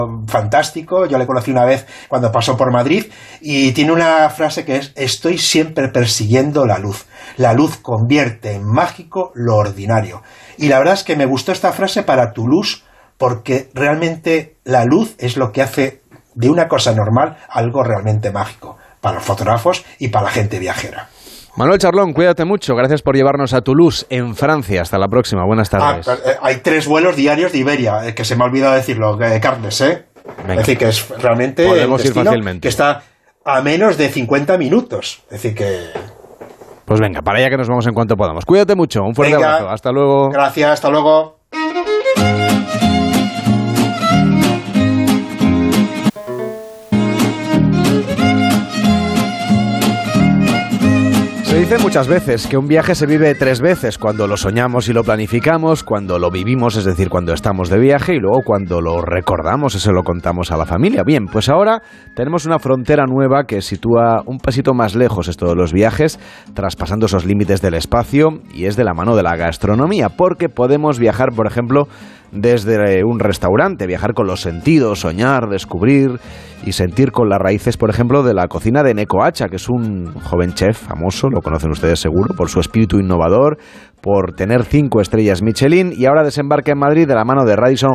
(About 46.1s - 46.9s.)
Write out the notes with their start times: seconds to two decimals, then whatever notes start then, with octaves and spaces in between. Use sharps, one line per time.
46.16 G#3
46.27 B2
46.39 A3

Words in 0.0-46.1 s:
fantástico. Yo le conocí una vez cuando pasó por Madrid y tiene una frase que es: Estoy siempre persiguiendo la luz. La luz convierte en mágico lo ordinario. Y la verdad es que me gustó esta frase para Toulouse porque realmente la luz es lo que hace de una cosa normal algo realmente mágico para los fotógrafos y para la gente viajera. Manuel Charlón, cuídate mucho. Gracias por llevarnos a Toulouse, en Francia. Hasta la próxima. Buenas Ah, tardes. eh, hay tres vuelos diarios de Iberia, eh, que se me ha olvidado decirlo, eh, Carles, ¿eh? Venga. Es decir, que es realmente Podemos ir fácilmente. que está a menos de 50 minutos. Es decir, que... Pues venga, para allá que nos vamos en cuanto podamos. Cuídate mucho. Un fuerte Venga. abrazo. Hasta luego. Gracias, hasta luego.